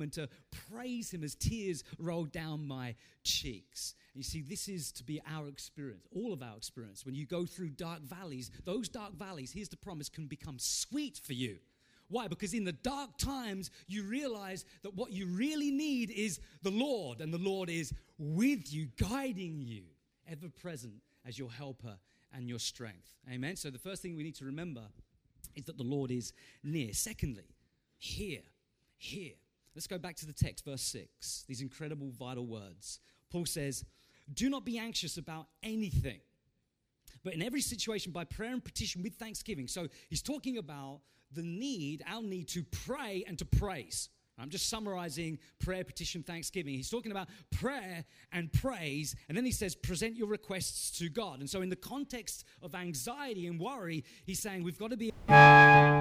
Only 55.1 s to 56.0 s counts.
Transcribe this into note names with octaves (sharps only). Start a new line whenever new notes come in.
D3 G#5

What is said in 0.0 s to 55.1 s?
and to praise him as tears rolled down my cheeks. And you see, this is to be our experience, all of our experience. When you go through dark valleys, those dark valleys, here's the promise, can become sweet for you. Why? Because in the dark times, you realize that what you really need is the Lord, and the Lord is with you, guiding you ever present as your helper and your strength. Amen. So the first thing we need to remember is that the Lord is near. Secondly, here, here. Let's go back to the text, verse 6, these incredible, vital words. Paul says, Do not be anxious about anything, but in every situation, by prayer and petition with thanksgiving. So he's talking about the need, our need to pray and to praise. I'm just summarizing prayer, petition, thanksgiving. He's talking about prayer and praise, and then he says, present your requests to God. And so, in the context of anxiety and worry, he's saying we've got to be